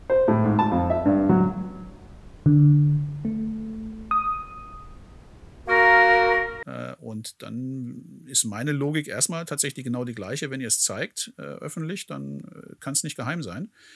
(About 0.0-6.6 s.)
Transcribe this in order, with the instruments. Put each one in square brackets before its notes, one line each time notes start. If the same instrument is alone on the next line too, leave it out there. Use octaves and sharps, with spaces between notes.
[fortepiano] C5
A2
G#2
A5
F2
E5
G2
F#3
[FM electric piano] D3
A3
D#6
[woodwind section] A#3 F#4 A#4